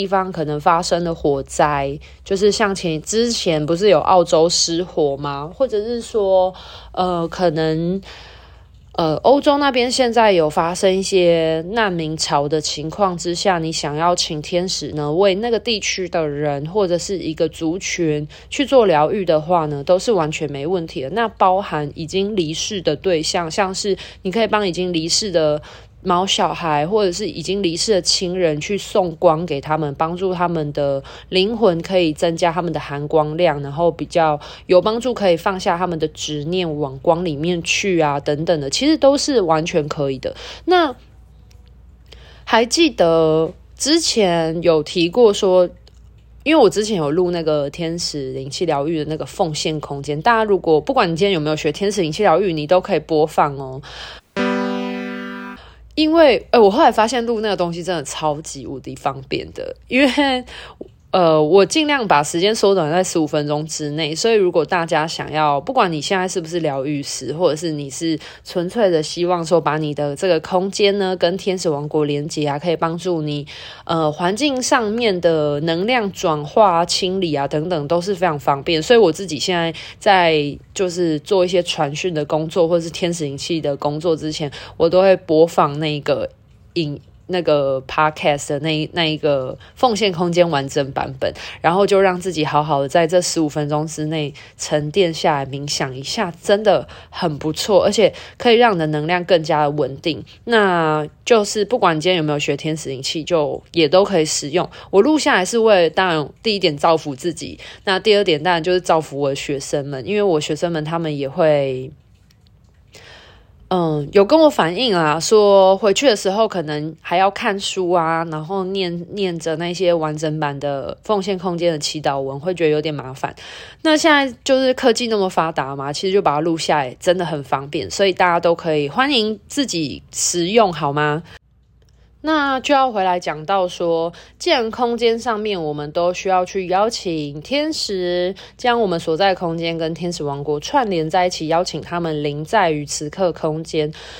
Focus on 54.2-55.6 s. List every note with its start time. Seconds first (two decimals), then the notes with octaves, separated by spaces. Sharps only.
54.37 G3 B3